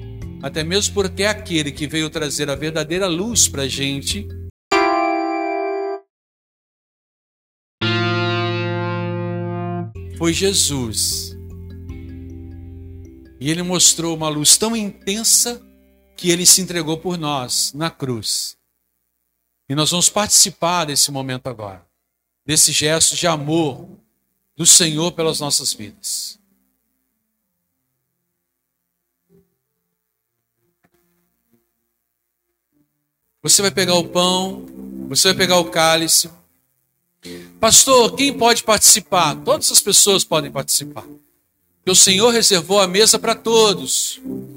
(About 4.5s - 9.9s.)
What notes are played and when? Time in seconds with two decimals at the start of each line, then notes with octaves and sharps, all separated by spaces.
4.71 E4 F4 G4 D7
7.82 A2 F3